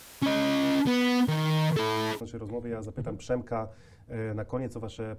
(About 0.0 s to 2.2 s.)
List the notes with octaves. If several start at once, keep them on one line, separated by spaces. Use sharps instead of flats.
C#4 D#5
B3
D#3
E4 A4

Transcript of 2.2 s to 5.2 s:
naszej rozmowy, ja zapytam Przemka y, na koniec o Wasze